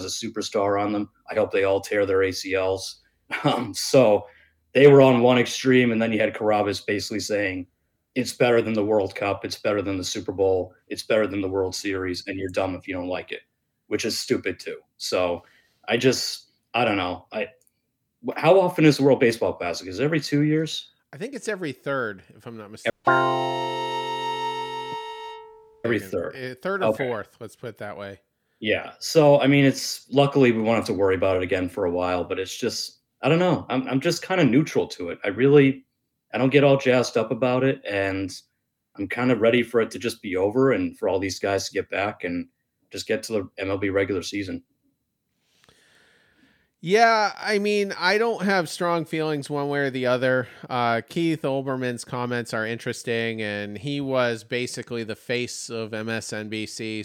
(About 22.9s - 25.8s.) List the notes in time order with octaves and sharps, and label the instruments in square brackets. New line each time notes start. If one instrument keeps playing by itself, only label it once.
[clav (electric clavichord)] C3 F4 [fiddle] A4 A#5